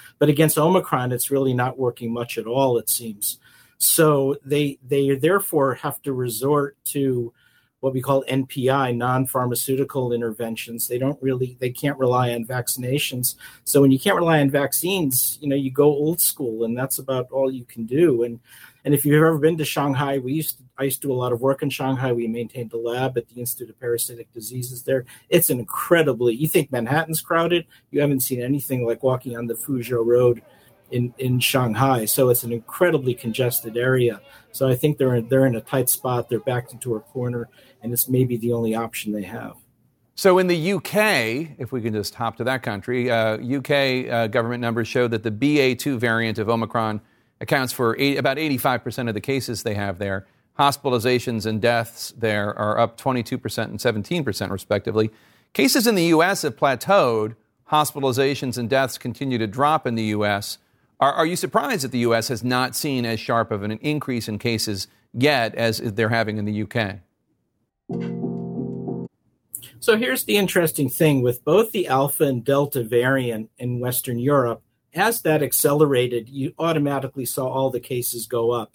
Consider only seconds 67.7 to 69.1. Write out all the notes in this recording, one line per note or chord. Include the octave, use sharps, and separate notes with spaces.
C3 F3 A#3
C3 F3 A#3
C3 F3 A#3
C3 F3 A#3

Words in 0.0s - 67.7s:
But against Omicron, it's really not working much at all. It seems. So they they therefore have to resort to what we call NPI, non-pharmaceutical interventions. They don't really, they can't rely on vaccinations. So when you can't rely on vaccines, you know, you go old school, and that's about all you can do. And and if you've ever been to Shanghai, we used to, I used to do a lot of work in Shanghai. We maintained a lab at the Institute of Parasitic Diseases there. It's an incredibly, you think Manhattan's crowded, you haven't seen anything like walking on the Fuzhou Road in, in Shanghai. So it's an incredibly congested area. So I think they're in, they're in a tight spot. They're backed into a corner, and it's maybe the only option they have. So in the UK, if we can just hop to that country, uh, UK uh, government numbers show that the BA2 variant of Omicron accounts for eight, about 85% of the cases they have there. Hospitalizations and deaths there are up 22% and 17%, respectively. Cases in the U.S. have plateaued. Hospitalizations and deaths continue to drop in the U.S. Are, are you surprised that the U.S. has not seen as sharp of an increase in cases yet as they're having in the UK?